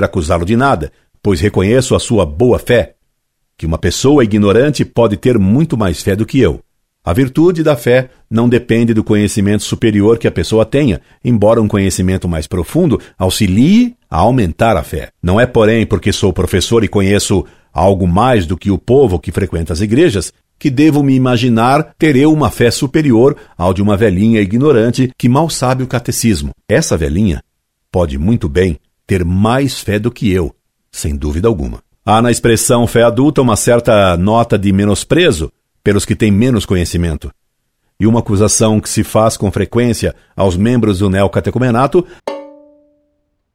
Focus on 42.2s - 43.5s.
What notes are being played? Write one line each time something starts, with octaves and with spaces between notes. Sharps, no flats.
D4 C#5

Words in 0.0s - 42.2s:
acusá-lo de nada, pois reconheço a sua boa fé, que uma pessoa ignorante pode ter muito mais fé do que eu. A virtude da fé não depende do conhecimento superior que a pessoa tenha, embora um conhecimento mais profundo auxilie a aumentar a fé. Não é, porém, porque sou professor e conheço algo mais do que o povo que frequenta as igrejas, que devo me imaginar ter eu uma fé superior ao de uma velhinha ignorante que mal sabe o catecismo. Essa velhinha pode muito bem ter mais fé do que eu, sem dúvida alguma. Há na expressão fé adulta uma certa nota de menosprezo pelos que têm menos conhecimento. E uma acusação que se faz com frequência aos membros do neocatecumenato